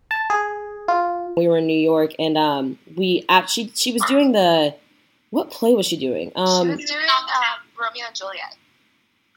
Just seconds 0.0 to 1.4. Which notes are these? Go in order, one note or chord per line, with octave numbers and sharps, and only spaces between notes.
A5
G#4
F4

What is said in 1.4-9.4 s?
we were in New York, and um, we actually she was doing the what play was she doing? she Um, was doing um, Romeo and Juliet.